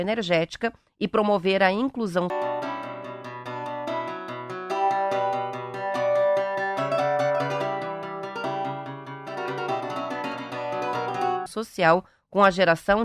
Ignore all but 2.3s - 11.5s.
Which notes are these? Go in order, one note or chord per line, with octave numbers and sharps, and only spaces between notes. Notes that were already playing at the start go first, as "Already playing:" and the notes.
Already playing: G3 D4 F#4
B2
G3 C#4 E4
B2
B2
B2
B2 B3 D4
B2
B2 C#4 E4
F#3
B2
F#3
G3 E4 G4
G3
B2 G4 B4
B2
B2
G3
B2 D5 F#5
G3
G3
G3
C#3 C#5 E5
E5
C#3 D5 F#5
C#3 D5 F#5
E5
C#3 B4 D5
G4 B4
G3 E4 G4
E3
G3
G3
A#4
C#3 E4 G4
C#3
C#3
C#3
G3 E4 G4
F#4 A#4
C#3 G4 B4
F#4 A#4
B2 E4 G4
D4 F#4
F#3
C#4 E4
F#3 B3 D4
A#3 C#4
B2
A#3 C#4
B2 B3 D4
F#3
B4
B2 A#4
G4
F#3
F#4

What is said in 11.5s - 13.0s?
social com a geração